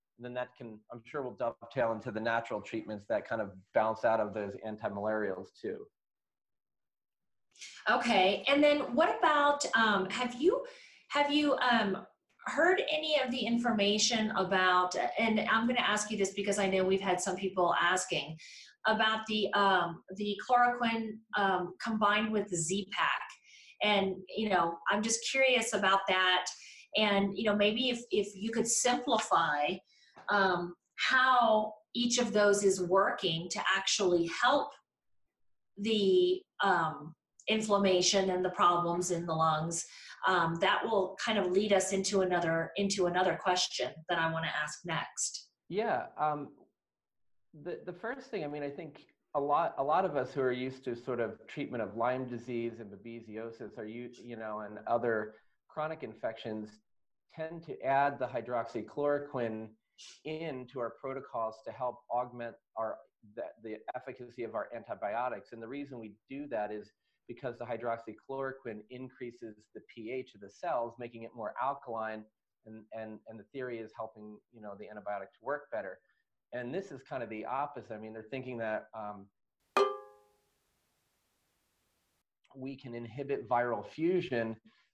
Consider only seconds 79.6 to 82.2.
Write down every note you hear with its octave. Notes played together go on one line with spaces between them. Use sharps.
G4 G#4 C5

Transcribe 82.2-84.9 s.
we can inhibit viral fusion